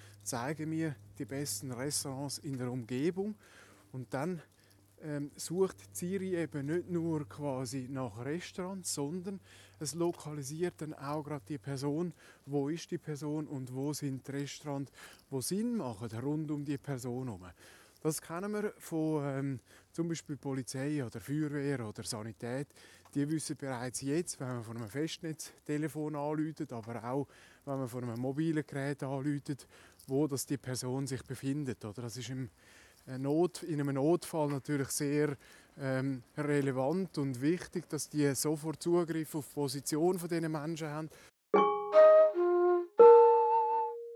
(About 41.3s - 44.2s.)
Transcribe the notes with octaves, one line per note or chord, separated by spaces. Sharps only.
G#4 G#5 C#6
D#5
F4
A#4 A5